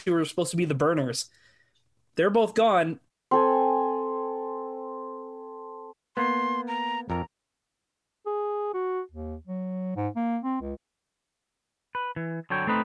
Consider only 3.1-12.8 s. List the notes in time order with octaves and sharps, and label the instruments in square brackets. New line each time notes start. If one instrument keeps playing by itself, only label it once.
[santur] C4 A4 G#5
[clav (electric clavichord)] A#3 B3 [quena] C6
[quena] A#5
[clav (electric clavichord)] F2 A#4 [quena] A#5
[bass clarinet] G#4
F#4
D#2
F#3
G#2
A#3
C4
C#2
[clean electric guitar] B4
E3
D3 F#3 C#5 G5
A3 C4 D#4 B4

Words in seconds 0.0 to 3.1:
who are supposed to be the burners. They're both gone.